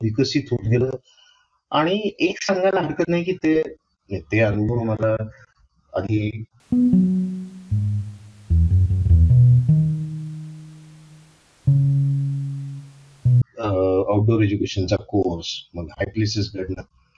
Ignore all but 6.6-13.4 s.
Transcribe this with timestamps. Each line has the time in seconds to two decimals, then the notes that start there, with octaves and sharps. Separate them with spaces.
6.72 B3
6.93 F#3
7.71 G#2
8.50 E2
8.70 F#2
8.90 F#2
9.05 F#2
9.10 E2
9.30 B2
9.69 D#3
11.67 C#3
13.25 B2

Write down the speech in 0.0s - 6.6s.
विकसित होत गेलं. आणि एक सांगायला हरकत नाही की ते ते अनुभव मला आधी